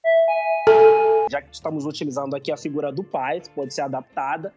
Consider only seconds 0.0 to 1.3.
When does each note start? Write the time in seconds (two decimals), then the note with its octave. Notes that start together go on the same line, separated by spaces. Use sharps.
0.04 E5
0.28 G#5
0.67 A4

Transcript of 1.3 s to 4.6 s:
Já que estamos utilizando aqui a figura do pai, que pode ser adaptada.